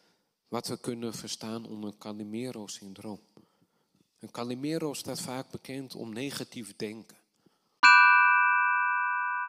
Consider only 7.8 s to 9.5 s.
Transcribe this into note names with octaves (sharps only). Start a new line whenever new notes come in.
B5 D6 F#6 G6 D7 E7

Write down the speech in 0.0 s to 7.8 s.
Wat we kunnen verstaan onder Calimero-syndroom. Een Calimero staat vaak bekend om negatief denken.